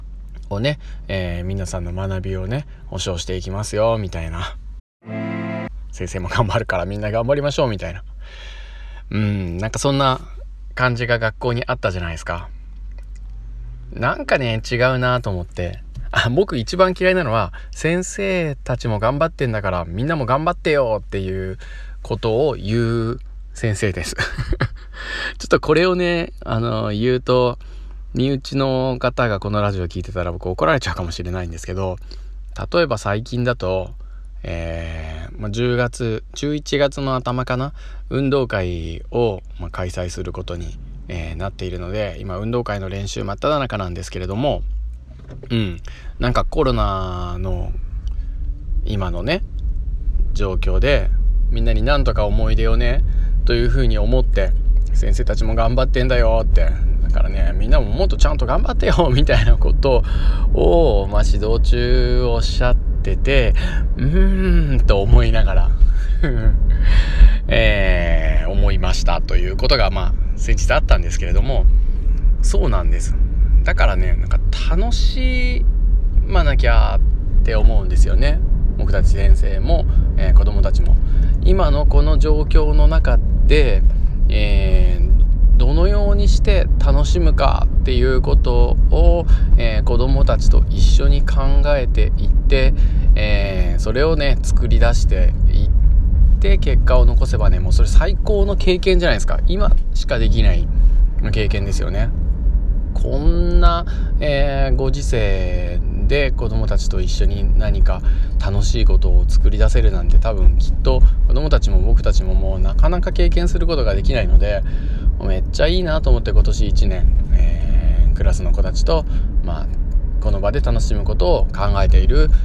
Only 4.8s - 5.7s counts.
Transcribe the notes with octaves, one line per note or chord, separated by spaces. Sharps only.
A2 F3 C4 E4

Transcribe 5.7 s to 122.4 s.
先生も頑張るからみんな頑張りましょうみたいな。うん。なんかそんな感じが学校にあったじゃないですか。なんかね、違うなと思って。あ、僕一番嫌いなのは、先生たちも頑張ってんだから、みんなも頑張ってよっていうことを言う先生です。ちょっとこれをね、あの、言うと、身内の方がこのラジオ聞いてたら僕怒られちゃうかもしれないんですけど、例えば最近だと、えー、まあ、10月11月の頭かな？運動会を、まあ、開催することに、えー、なっているので今運動会の練習真っ只中なんですけれどもうん。なんかコロナの今のね状況でみんなになんとか思い出をねというふうに思って先生たちも頑張ってんだよってだからねみんなももっとちゃんと頑張ってよみたいなことを、まあ、指導中おっしゃっててうーんと思いながらえー、思いましたということがまあ先日あったんですけれどもそうなんです。だからねなんか楽しまなきゃって思うんですよね。僕たち先生も、えー、子供たちも。今のこの状況の中で、えー、どのようにして楽しむかっていうことを、えー、子供たちと一緒に考えていって、えー、それをね作り出していって結果を残せばねもうそれ最高の経験じゃないですか。今しかできない経験ですよね。こんな、えー、ご時世で子供たちと一緒に何か楽しいことを作り出せるなんて多分きっと子供たちも僕たちももうなかなか経験することができないので めっちゃいいなと思って今年1年、えー、クラスの子たちと、まあ、この場で楽しむことを考えている、